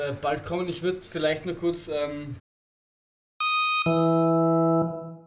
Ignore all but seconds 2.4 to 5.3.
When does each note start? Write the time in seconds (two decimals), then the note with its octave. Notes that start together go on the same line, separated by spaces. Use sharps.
3.40 D#6
3.86 E3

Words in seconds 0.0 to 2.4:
bald kommen. Ich würde vielleicht nur kurz, ähm,